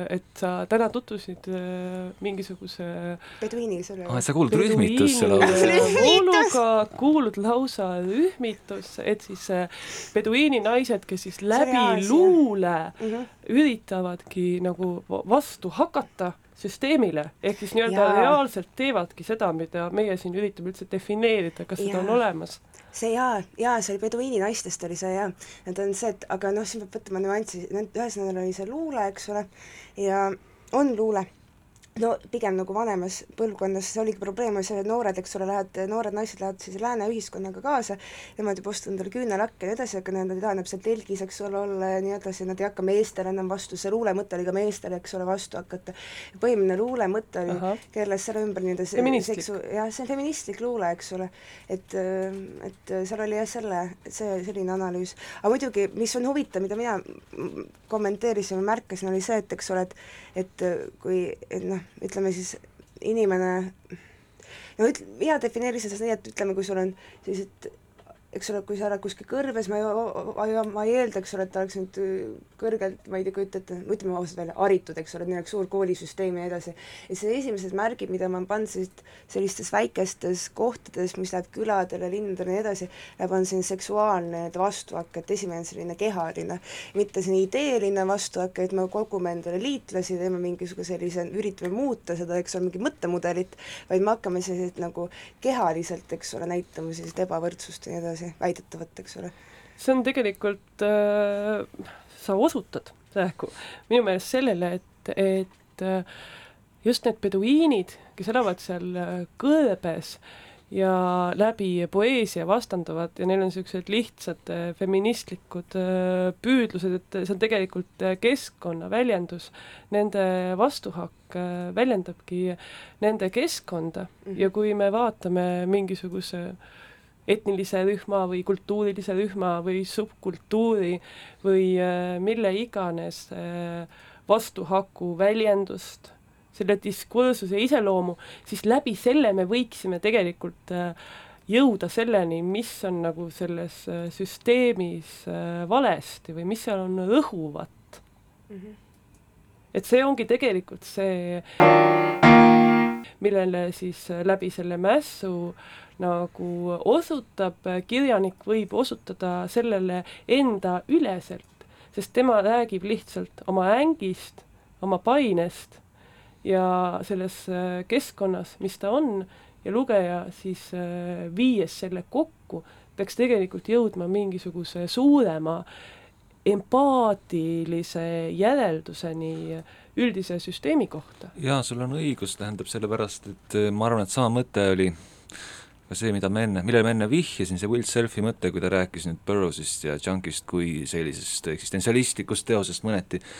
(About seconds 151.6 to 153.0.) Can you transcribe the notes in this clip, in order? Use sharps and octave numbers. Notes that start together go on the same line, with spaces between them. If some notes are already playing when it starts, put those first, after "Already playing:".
Already playing: D#3 F#3 D4 F4
D#3 A#3 F4